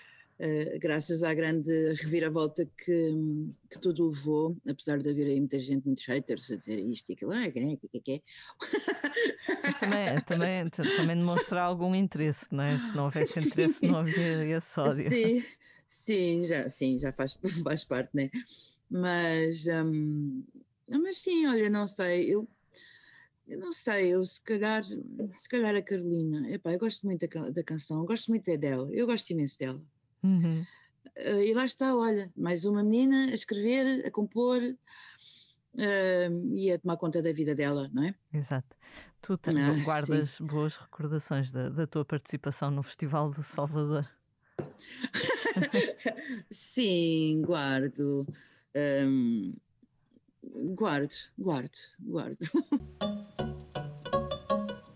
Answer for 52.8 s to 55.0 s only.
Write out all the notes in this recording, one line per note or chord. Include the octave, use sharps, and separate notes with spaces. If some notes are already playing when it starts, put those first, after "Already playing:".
Already playing: D2
G#3 D5
D2 B4
D3 B4
B4
D2 C#5
D5
G#3 C#5
B4